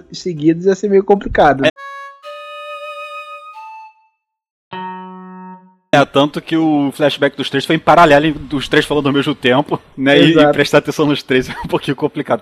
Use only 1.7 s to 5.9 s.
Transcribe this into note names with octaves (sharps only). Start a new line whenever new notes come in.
C#5
D5 D#6
A5
F#3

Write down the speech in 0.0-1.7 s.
seguidos ia ser meio complicado. Né?